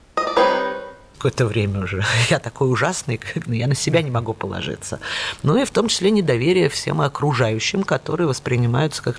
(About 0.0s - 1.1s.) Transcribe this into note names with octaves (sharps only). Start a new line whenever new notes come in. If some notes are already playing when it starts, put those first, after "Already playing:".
D#5
D5
D#3 G3 C4 D#4 B4 C#5